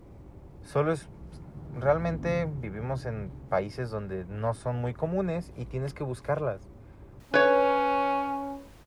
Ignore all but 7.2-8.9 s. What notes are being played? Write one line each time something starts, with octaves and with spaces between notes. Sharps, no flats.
C#4 B4 C#5